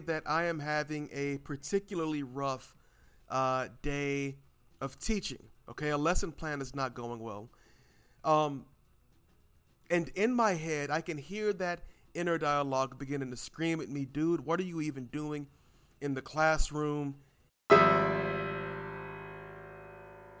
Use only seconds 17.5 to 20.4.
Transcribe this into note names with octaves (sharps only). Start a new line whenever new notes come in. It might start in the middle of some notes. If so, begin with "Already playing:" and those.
G#1 F3 G3 E5 D#6 E6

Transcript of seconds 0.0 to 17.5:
that I am having a particularly rough uh, day of teaching. Okay, a lesson plan is not going well. Um, and in my head, I can hear that inner dialogue beginning to scream at me, dude, what are you even doing in the classroom?